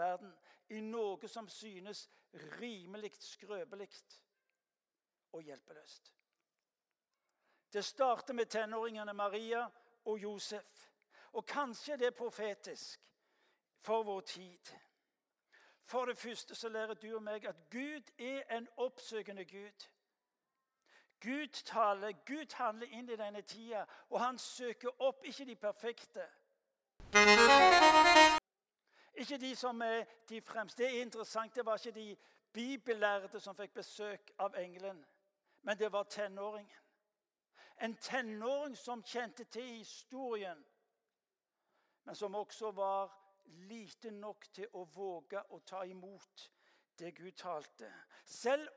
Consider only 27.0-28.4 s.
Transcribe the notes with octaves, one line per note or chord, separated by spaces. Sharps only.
G#3
G#3
A#3
C#4
F#4
F4
D#4
D#4
F4
D#4